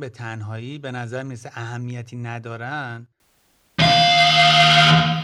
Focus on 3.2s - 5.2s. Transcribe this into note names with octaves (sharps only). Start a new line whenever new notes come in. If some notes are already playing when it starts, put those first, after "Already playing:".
D#2 F5